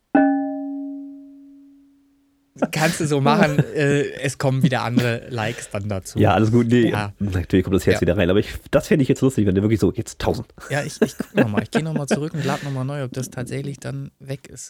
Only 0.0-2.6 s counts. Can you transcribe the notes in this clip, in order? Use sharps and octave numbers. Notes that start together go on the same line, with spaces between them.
C#4 D#5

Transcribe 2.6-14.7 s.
kannst du so machen, äh, es kommen wieder andere Likes dann dazu. Ja, alles gut. Nee, Ja. natürlich kommt das Herz Ja. wieder rein. Aber ich, das fände ich jetzt lustig, wenn der wirklich so, jetzt 1000. Ja, ich, ich guck nochmal. Ich gehe nochmal zurück und lade nochmal neu, ob das tatsächlich dann weg ist.